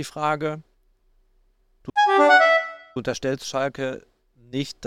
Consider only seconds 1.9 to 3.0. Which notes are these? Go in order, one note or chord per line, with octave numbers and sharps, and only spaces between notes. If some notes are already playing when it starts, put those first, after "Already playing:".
G#5
G4
D4
F#5
E5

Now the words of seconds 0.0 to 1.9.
Frage, du